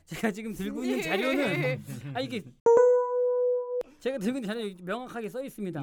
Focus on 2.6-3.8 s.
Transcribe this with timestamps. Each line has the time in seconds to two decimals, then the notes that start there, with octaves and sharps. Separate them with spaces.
2.66 A#4
2.77 B4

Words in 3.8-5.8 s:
제가 들고 있는 자료 명확하게 써 있습니다.